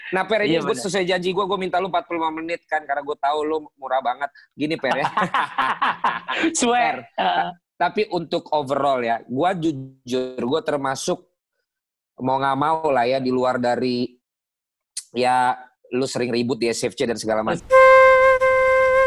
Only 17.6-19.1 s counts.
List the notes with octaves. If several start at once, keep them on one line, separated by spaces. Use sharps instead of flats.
C5
C5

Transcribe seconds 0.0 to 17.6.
Nah Per ini Iya, gue sesuai janji gue, gue minta lu 45 menit kan karena gue tahu lu murah banget. Gini Per ya. Swear. Tapi untuk overall ya, gue jujur gue termasuk mau nggak mau lah ya di luar dari ya lu sering ribut di SFC dan segala macam.